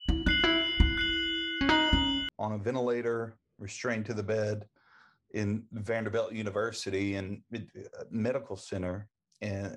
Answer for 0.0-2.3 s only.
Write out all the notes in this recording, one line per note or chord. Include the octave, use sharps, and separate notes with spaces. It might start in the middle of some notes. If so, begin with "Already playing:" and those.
Already playing: F#7
E4
D#4 F#6 C7 F#7
E4
E4
F#6 C7 F#7
C#4
D#4 F#6 C7 F#7
C#4